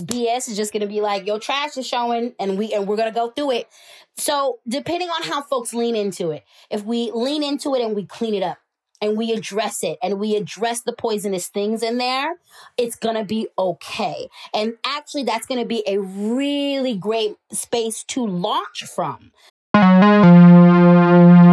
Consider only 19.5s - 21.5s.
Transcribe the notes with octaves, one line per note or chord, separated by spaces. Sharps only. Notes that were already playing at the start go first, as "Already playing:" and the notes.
G#3
F#3
G#3
F3